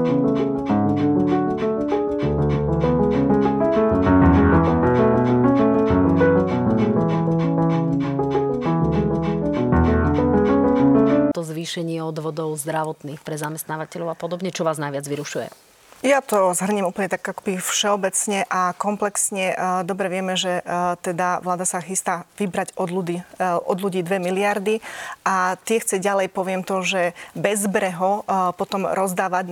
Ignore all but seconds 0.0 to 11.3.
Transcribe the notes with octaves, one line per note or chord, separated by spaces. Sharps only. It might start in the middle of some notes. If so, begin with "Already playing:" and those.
Already playing: E3 B3
C#3
A3
G#4
C#4
G#2
D3
D3
F#3
F#4
A3
A3
D4
G#4
D4
D2
D2
D2
E3
B3
G#3
C#3
G#3
G#4
E4
A3
F#2
F#2
E2
G#3
E3
B3
B2
A3
B2
B2
C#4
A3
A3
F#2
E3
B4
F#3
B2
A2
G#3
E3
E3
E3
C#4
E3
C#3
C#3
C#3
G#4
G#4
B3
E3
D2
G#3
E3
G#3
D4
B2
E2
A3
D3
B3
G#3
C#4
B3
C#3
A3
D4